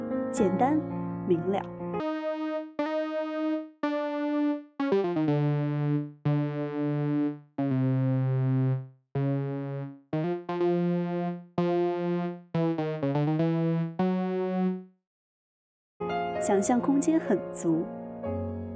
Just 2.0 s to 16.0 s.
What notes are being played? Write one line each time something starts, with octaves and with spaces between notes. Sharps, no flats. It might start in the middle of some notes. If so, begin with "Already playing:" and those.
Already playing: D#4
D4
D#4
D4
C#4
G3
F3
D#3
D3
D3
C#3
C3
C#3
D#3
F3
F3
F3
F3
E3
D#3
C#3
D3
D#3
E3
F#3